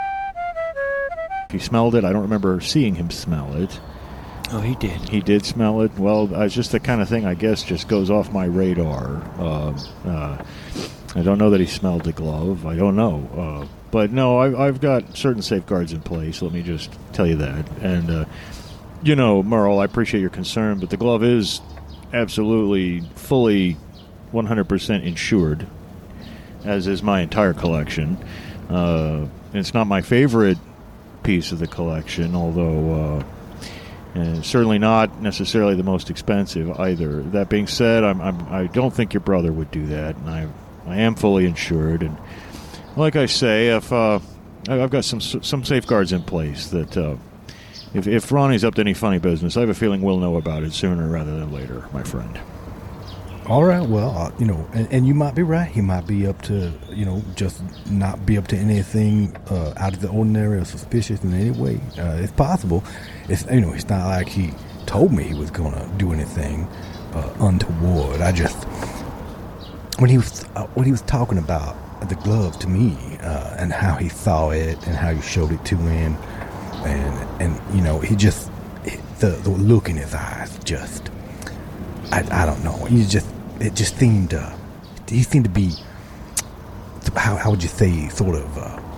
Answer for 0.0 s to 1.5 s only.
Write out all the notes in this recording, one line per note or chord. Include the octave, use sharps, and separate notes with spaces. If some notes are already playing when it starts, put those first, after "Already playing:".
Already playing: G5
F5
E5
C#5
F5
E5
G5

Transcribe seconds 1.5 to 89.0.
he smelled it. I don't remember seeing him smell it. Oh, he did. He did smell it. Well, uh, it's just the kind of thing I guess just goes off my radar. Um uh, I don't know that he smelled the glove. I don't know. Uh, but no, I, I've got certain safeguards in place. Let me just tell you that. And, uh, you know, Merle, I appreciate your concern, but the glove is absolutely, fully, 100% insured, as is my entire collection. Uh, it's not my favorite piece of the collection, although. Uh, and certainly not necessarily the most expensive either. That being said, I'm, I'm I don't think your brother would do that, and I I am fully insured. And like I say, if uh, I've got some some safeguards in place that uh, if if Ronnie's up to any funny business, I have a feeling we'll know about it sooner rather than later, my friend. All right. Well, uh, you know, and, and you might be right. He might be up to, you know, just not be up to anything uh, out of the ordinary or suspicious in any way. Uh, it's possible. It's you know, it's not like he told me he was gonna do anything uh, untoward. I just when he was uh, when he was talking about the glove to me uh, and how he saw it and how you showed it to him, and and you know, he just the the look in his eyes just. I, I don't know. He just it just seemed uh, he seemed to be how how would you say sort of uh,